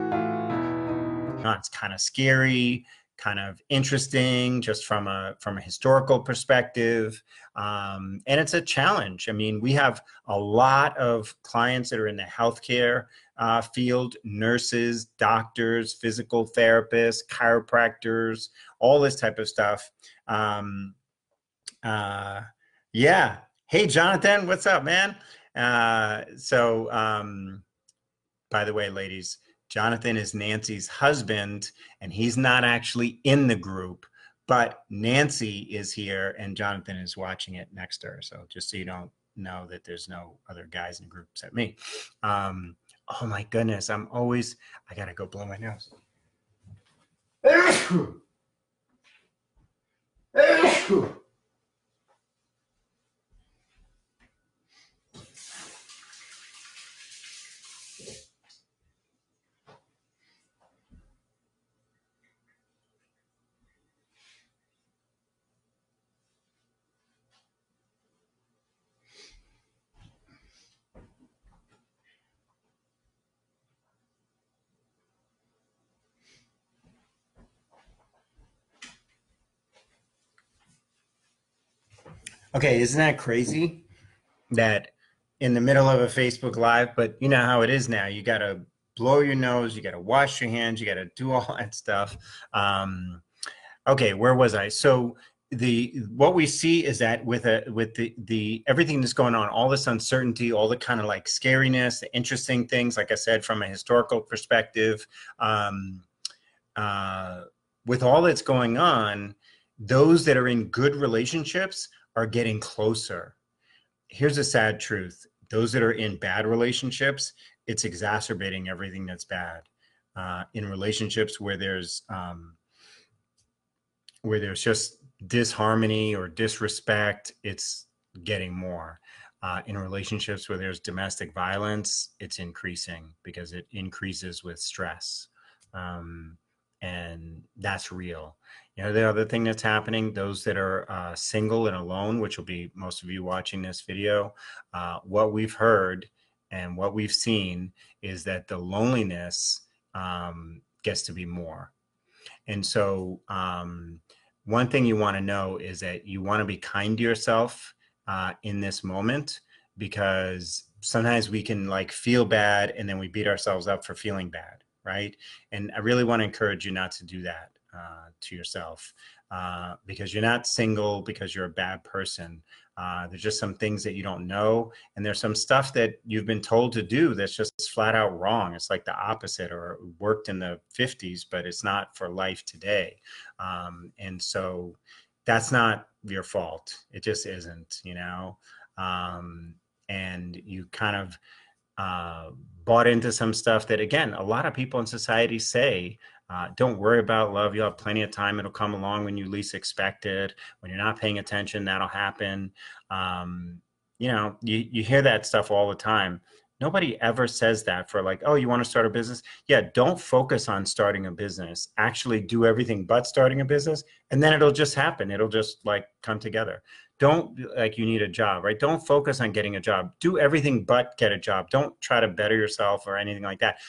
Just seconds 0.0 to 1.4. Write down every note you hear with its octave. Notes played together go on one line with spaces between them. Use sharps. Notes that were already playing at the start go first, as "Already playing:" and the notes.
Already playing: A2 E3 F#4
A2 E3 F4
E2 B2 E4
E2 B2 D#4
C3